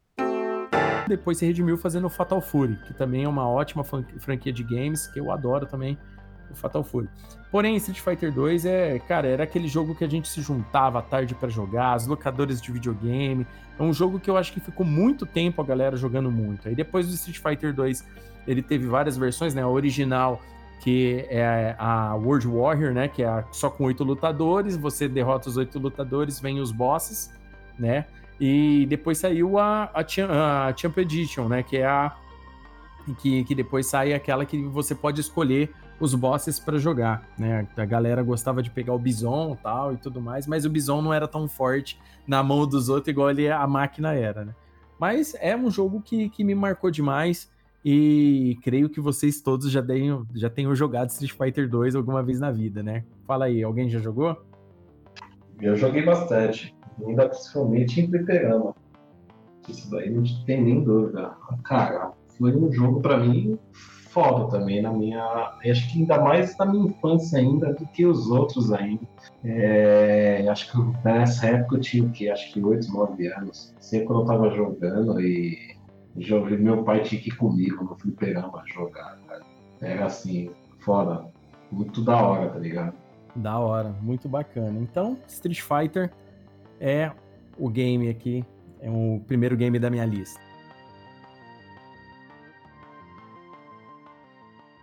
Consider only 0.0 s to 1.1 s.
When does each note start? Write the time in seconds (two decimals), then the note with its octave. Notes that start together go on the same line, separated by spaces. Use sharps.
0.19 A3 C4 F#4
0.73 F2 A2 D3 G4 A#4 G5 G#5 A6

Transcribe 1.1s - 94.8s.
depois se redimiu fazendo o Fatal Fury, que também é uma ótima franquia de games que eu adoro também o Fatal Fury. Porém, Street Fighter 2 é, cara, era aquele jogo que a gente se juntava à tarde para jogar, as locadoras de videogame. É um jogo que eu acho que ficou muito tempo a galera jogando muito. Aí depois do Street Fighter 2, ele teve várias versões, né? A original, que é a World Warrior, né? Que é só com oito lutadores. Você derrota os oito lutadores, vem os bosses, né? E depois saiu a, a, a Champ Edition, né? Que é a. Que, que depois sai aquela que você pode escolher os bosses para jogar, né? A galera gostava de pegar o Bison tal e tudo mais, mas o Bison não era tão forte na mão dos outros igual ele, a máquina era, né? Mas é um jogo que, que me marcou demais e creio que vocês todos já tenham, já tenham jogado Street Fighter 2 alguma vez na vida, né? Fala aí, alguém já jogou? Eu joguei bastante, ainda principalmente em fliperama. Isso daí não tem nem dúvida. Cara, foi um jogo para mim foda também na minha. Acho que ainda mais na minha infância ainda do que os outros ainda. É, acho que nessa época eu tinha o quê? Acho que 8, 9 anos. Sempre quando eu tava jogando e joguei, meu pai tinha que ir comigo no fliperama jogar, cara. Era assim, foda. Muito da hora, tá ligado? Da hora, muito bacana. Então, Street Fighter é o game aqui, é o primeiro game da minha lista.